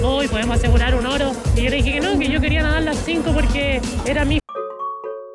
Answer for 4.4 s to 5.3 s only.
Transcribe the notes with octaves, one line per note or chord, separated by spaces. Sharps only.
D6
F#4 A4 C#5 D#6
C6
C#6
F#4 A4 C#5 B5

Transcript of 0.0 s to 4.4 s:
dos y podemos asegurar un oro. Y yo le dije que no, que yo quería nadar las cinco porque era mi